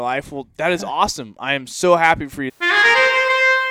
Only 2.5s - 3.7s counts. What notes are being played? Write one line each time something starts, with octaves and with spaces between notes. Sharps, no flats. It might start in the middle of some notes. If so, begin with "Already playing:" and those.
F4
G#4
A#4
C5
C5
C5